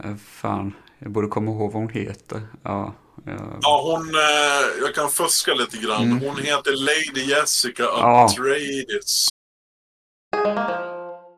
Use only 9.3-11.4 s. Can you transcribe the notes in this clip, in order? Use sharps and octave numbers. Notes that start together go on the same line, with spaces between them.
G#4
G#3
A#3
F3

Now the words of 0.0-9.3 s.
Eh, Fan, jag borde komma ihåg vad hon heter. Ja, ja. Ja, hon... Eh, jag kan fuska lite grann. Hon heter Lady Jessica Mm. Ja. Atreides.